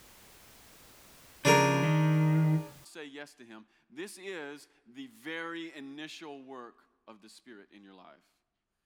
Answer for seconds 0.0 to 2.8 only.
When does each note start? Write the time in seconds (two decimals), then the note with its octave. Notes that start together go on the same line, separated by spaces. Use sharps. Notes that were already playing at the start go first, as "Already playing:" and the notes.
1.45 C#3 F3 D4 G#4 A#4
1.83 D#3